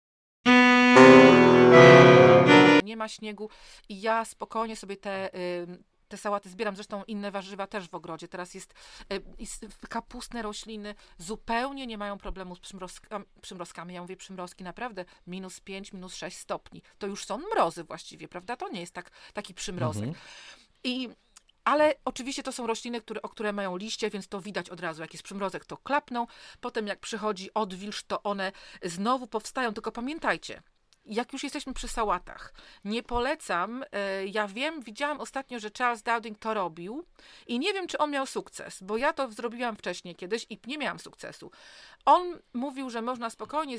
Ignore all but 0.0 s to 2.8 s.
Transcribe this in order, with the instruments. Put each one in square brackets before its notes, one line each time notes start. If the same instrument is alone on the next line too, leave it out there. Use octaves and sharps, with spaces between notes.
[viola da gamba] B3
[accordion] E2 [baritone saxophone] C3
[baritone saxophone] B2
[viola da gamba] C#3 F3 [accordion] E3 E5
[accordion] G#2
[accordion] F#3 [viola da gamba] D4 A#4 B4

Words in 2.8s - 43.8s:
nie ma śniegu i ja spokojnie sobie te, te sałaty zbieram, zresztą inne warzywa też w ogrodzie. Teraz jest, jest kapustne rośliny, zupełnie nie mają problemu z przymrozkami, przymrozkami. Ja mówię przymrozki naprawdę minus 5, minus 6 stopni. To już są mrozy właściwie, prawda? To nie jest tak, taki przymrozek. Mhm. I ale oczywiście to są rośliny, które, o które mają liście, więc to widać od razu. Jak jest przymrozek, to klapną. Potem jak przychodzi odwilż, to one znowu powstają. Tylko pamiętajcie, jak już jesteśmy przy sałatach, nie polecam, e, ja wiem, widziałam ostatnio, że Charles Dowding to robił i nie wiem, czy on miał sukces, bo ja to zrobiłam wcześniej kiedyś i nie miałam sukcesu. On mówił, że można spokojnie